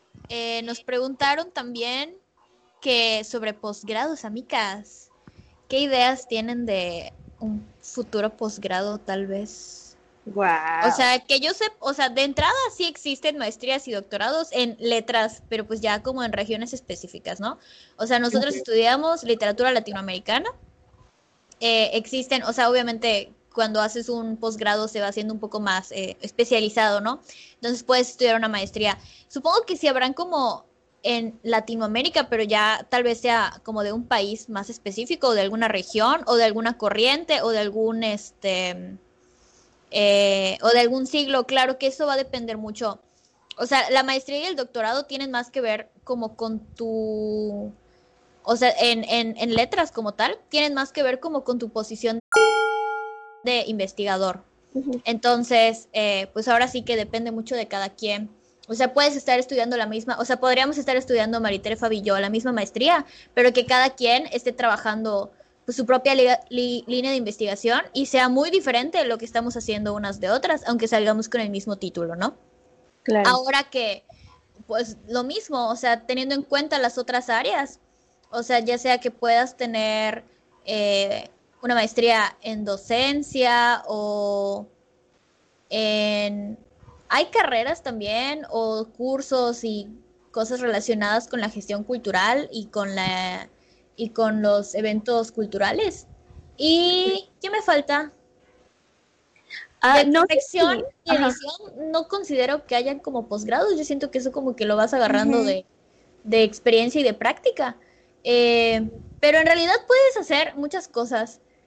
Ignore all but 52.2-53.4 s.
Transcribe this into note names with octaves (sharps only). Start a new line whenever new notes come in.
A4 G#5 F6